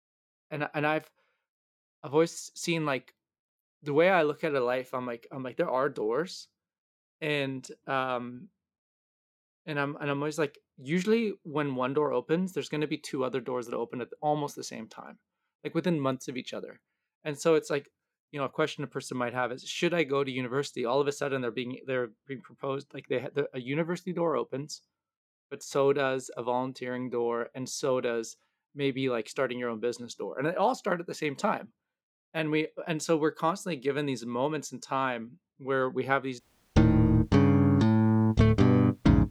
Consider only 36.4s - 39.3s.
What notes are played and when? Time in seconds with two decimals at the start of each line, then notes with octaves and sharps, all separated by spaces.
36.76 D#1 A2 D#3
37.32 G2 C#3
37.81 A2
38.37 D1 A2 A3
38.58 G2 B2
39.06 A#1 E2 G#2 C#3